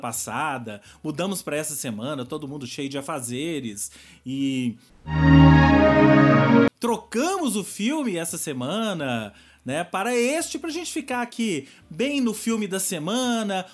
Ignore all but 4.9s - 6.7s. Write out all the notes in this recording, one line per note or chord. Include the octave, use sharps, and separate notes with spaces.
D#2 D#3 C#4 A#5
G#5
C#3 G#3 D#4 D#5
C#5
A#2 A#3 C#4 A#4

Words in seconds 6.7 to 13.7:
trocamos o filme essa semana. Né, para este, para a gente ficar aqui bem no filme da semana,